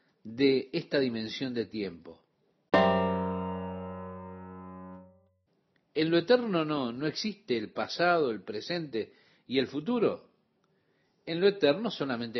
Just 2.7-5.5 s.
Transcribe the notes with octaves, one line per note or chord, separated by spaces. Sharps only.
F#2 G3 G4 A#4 C5 E5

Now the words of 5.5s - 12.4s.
En lo eterno no, no existe el pasado, el presente y el futuro. En lo eterno solamente